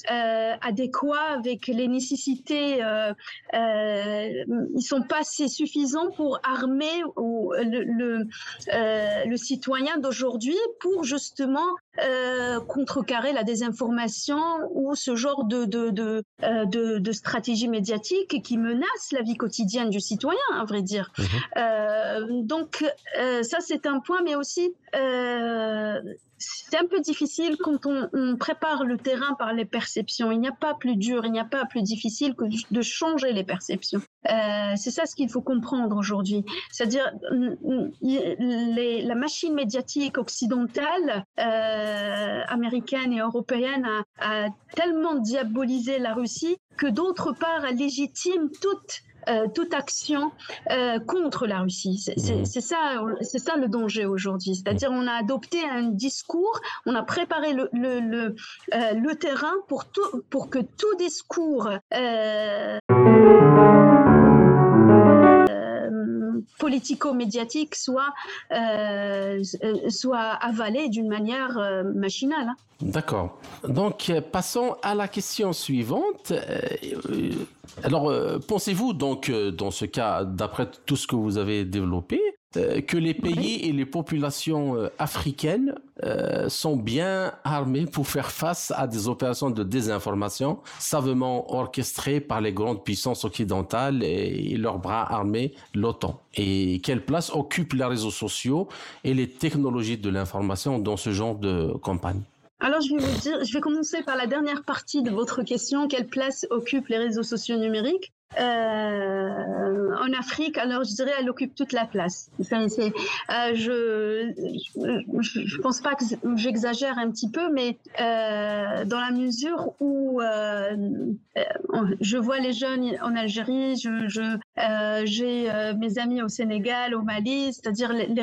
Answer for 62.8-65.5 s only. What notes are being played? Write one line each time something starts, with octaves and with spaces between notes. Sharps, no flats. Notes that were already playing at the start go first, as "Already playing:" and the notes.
B2
A3
G#4
D3
G#3
D4
C#4
D2
C#3
F#3
F#4
A2
G#3
D4
F#4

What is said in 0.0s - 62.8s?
euh, adéquats avec les nécessités, euh, euh, ils sont pas assez suffisants pour armer le, le, euh, le citoyen d'aujourd'hui pour justement euh, contrecarrer la désinformation ou ce genre de de, de, de, de stratégie médiatique qui menace la vie quotidienne du citoyen, à vrai dire. Mhm. Euh, donc ça c'est un point, mais aussi euh, c'est un peu difficile quand on, on, prépare le terrain par les perceptions. Il n'y a pas plus dur, il n'y a pas plus difficile que de changer les perceptions. Euh, c'est ça ce qu'il faut comprendre aujourd'hui. C'est-à-dire les, la machine médiatique occidentale, euh, américaine et européenne a, a tellement diabolisé la Russie que d'autre part elle légitime toute toute action euh, contre la Russie. Mmh. C'est ça, c'est ça le danger aujourd'hui. C'est-à-dire, on a adopté un discours, on a préparé le le, le, euh, le terrain pour tout, pour que tout discours